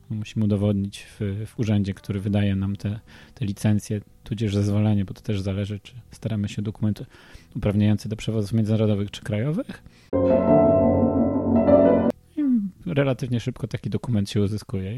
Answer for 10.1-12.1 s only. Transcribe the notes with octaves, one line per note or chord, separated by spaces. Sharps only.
F#2 C5
F#1 E5
D3 E5
F#1
F#1
F#1
F#1
F#1
F#1 E5
F#2 D5
F#1 B4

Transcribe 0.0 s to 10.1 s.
Musimy udowodnić w, w urzędzie, który wydaje nam te, te licencje, tudzież zezwolenie, bo to też zależy, czy staramy się dokument uprawniający do przewozów międzynarodowych czy krajowych.